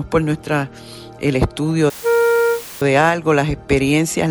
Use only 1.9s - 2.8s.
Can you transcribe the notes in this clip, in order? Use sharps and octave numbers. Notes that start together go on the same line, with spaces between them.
A#4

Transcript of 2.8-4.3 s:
de algo, las experiencias,